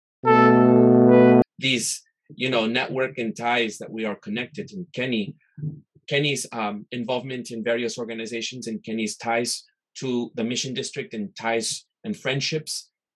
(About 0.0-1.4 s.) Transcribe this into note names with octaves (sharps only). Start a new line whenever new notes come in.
B2 A3 A4
B4